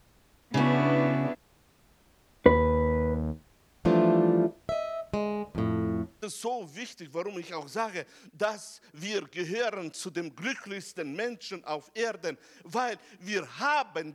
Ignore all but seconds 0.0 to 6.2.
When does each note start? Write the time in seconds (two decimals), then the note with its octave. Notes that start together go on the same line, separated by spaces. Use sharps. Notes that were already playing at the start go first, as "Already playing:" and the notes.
0.54 C#3 B3 D4 E4 F#4
2.46 D#2 B4
3.85 E3 F3 G3 A3 D4 F4
4.69 D#5 E5
5.14 G#3
5.55 F2 A2